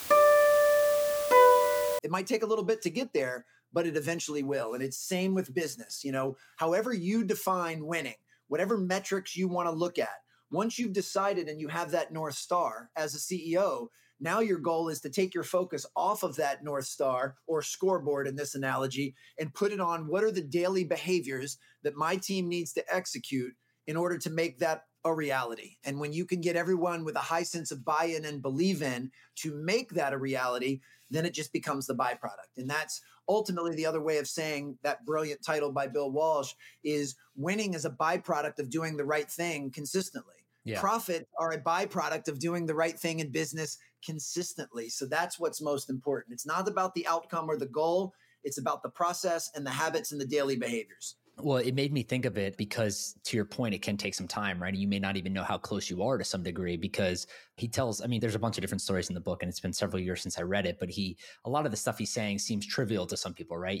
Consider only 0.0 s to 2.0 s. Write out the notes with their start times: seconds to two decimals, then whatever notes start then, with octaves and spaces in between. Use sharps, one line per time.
0.10 D5
1.31 B4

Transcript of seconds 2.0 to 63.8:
It might take a little bit to get there, but it eventually will. And it's same with business. You know, however you define winning, whatever metrics you want to look at, once you've decided and you have that North Star as a CEO, now your goal is to take your focus off of that North Star or scoreboard in this analogy and put it on what are the daily behaviors that my team needs to execute in order to make that a reality. And when you can get everyone with a high sense of buy in and believe in to make that a reality, then it just becomes the byproduct. And that's ultimately the other way of saying that brilliant title by Bill Walsh is winning is a byproduct of doing the right thing consistently. Yeah. Profits are a byproduct of doing the right thing in business consistently. So that's what's most important. It's not about the outcome or the goal, it's about the process and the habits and the daily behaviors. Well, it made me think of it because, to your point, it can take some time, right? You may not even know how close you are to some degree because he tells. I mean, there's a bunch of different stories in the book, and it's been several years since I read it. But he, a lot of the stuff he's saying seems trivial to some people, right?